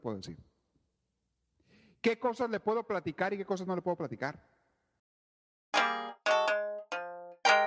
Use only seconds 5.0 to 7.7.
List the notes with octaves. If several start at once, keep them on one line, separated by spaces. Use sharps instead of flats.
G3 A#3 G#4
G#3 F#4 A4
G#3
F3
G#3 G4 A#4 G5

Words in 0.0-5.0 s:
puedo decir? ¿Qué cosas le puedo platicar y qué cosas no le puedo platicar?